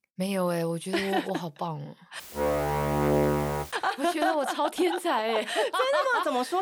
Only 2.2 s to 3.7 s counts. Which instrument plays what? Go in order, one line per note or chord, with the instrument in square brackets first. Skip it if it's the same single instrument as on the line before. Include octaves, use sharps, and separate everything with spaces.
[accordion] D2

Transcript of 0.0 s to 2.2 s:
没有哎，我觉得我我好棒哦，